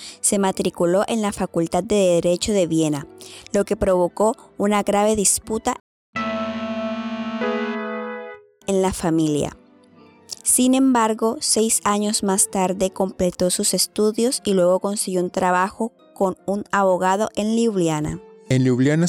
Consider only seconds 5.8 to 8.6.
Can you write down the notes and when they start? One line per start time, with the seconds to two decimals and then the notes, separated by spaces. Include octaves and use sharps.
6.16 A3 A#3 C#5 E5
7.41 G#4 B4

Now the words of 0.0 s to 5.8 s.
se matriculó en la Facultad de Derecho de Viena, lo que provocó una grave disputa